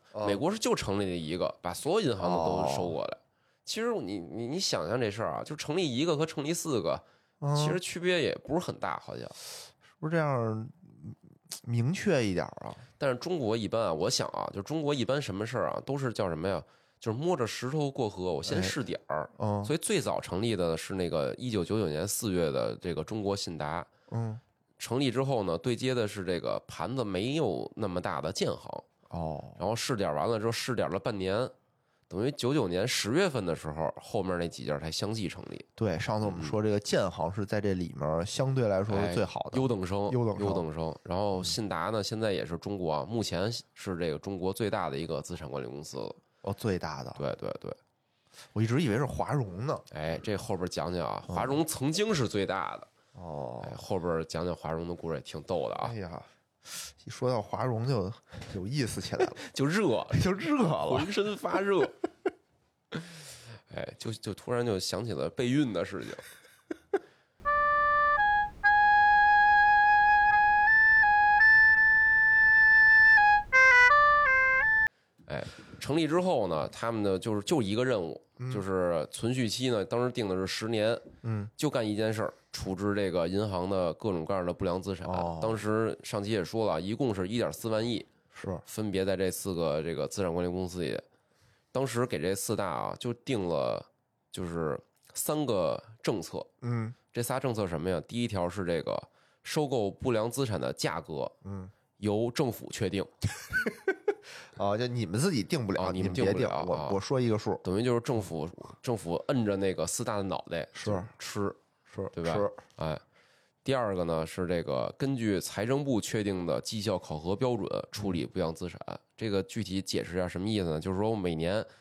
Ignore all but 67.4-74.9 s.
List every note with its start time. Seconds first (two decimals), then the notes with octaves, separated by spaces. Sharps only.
67.46 D5
68.18 G#5
68.65 G#5
70.32 G#5
70.67 A5
71.03 G#5
71.40 A5
71.76 A5
73.18 G#5
73.54 C5
73.72 B4
73.90 D5
74.26 C5
74.62 A5